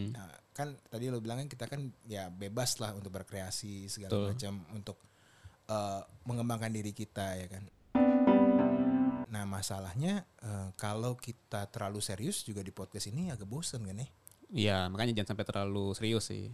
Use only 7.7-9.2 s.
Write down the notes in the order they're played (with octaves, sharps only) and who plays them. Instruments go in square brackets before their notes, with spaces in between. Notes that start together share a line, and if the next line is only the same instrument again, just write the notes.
[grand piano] B3 D4 [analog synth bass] C4
[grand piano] G3 B3
C3